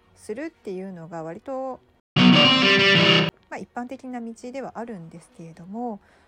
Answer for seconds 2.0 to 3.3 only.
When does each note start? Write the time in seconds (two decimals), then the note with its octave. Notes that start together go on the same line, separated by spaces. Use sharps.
2.17 F#3 B3
2.33 D#3 D5
2.45 C4
2.62 G3
2.79 G3
2.95 E3 G3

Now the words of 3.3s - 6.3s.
まあ、一般的な道ではあるんですけれども